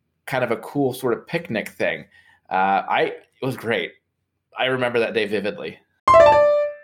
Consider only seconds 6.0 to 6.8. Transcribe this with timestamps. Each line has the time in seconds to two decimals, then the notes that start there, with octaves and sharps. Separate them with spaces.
6.08 C6
6.14 E5
6.20 D5
6.26 A5
6.32 D5